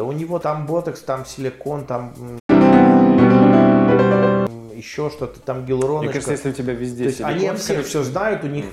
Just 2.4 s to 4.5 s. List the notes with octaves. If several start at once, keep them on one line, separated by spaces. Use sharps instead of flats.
C3 E3 G3 D4
C4
B3
B2 G3 B3
C4
D4
E4
B2 G3 B4
C5
D5
C5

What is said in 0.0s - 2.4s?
у него там ботокс, там силикон, там